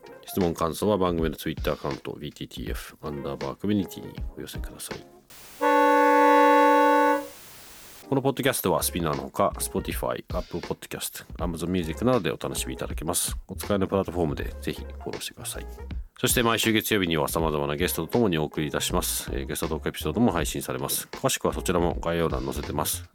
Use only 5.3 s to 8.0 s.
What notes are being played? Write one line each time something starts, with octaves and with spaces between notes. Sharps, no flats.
D4 B4 C#5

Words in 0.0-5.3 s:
質問感想は番組の Twitter アカウント BTTF アンダーバーコミュニティにお寄せください。